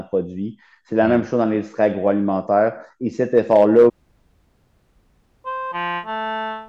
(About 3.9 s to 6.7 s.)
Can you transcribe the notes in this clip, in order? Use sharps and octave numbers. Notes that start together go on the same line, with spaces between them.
C5
F3
A3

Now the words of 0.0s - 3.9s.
produit. C'est la même chose dans l'industrie agroalimentaire. Et cet effort-là